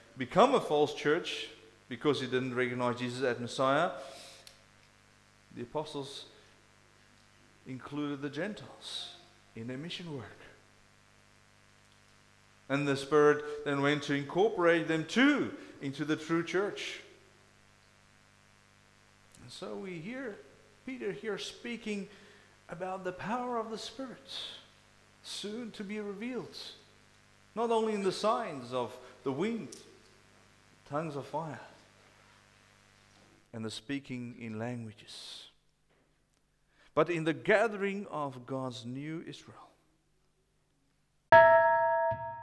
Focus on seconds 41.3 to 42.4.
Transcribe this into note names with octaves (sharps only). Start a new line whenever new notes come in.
E5 A#5 G#6